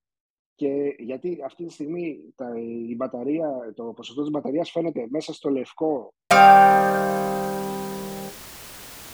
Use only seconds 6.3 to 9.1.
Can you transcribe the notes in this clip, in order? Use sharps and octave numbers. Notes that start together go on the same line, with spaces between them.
D#3 G3 C4 F5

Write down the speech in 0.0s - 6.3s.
και γιατί αυτή τη στιγμή τα, η μπαταρία, το ποσοστό της μπαταρίας φαίνεται μέσα στο λευκό